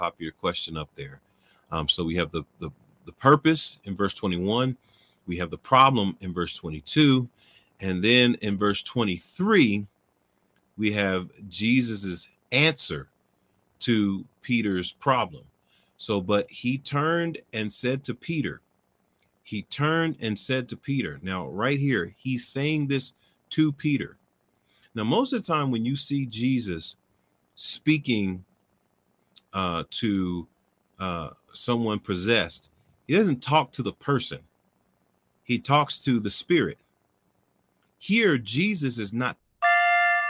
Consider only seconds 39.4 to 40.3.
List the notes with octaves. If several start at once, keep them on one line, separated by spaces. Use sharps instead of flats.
F5 D6 A6